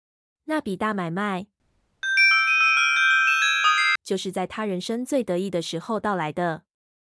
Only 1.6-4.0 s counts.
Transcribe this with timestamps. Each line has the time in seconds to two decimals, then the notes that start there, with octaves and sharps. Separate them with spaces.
2.03 G6
2.17 D7
2.31 E6
2.47 D#7
2.61 E6
2.77 F6
2.96 G6
3.10 G7
3.27 E7
3.42 G#6
3.64 D#6
3.78 C7